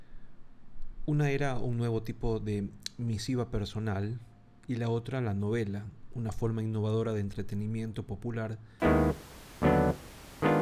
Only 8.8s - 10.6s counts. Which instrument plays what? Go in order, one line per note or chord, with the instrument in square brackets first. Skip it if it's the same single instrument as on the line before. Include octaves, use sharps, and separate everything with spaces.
[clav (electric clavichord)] D#2 D#3 G#3 B3 E4
D#2 D3 F#3 B3 D4
D#3 G#3 B3 D4 F4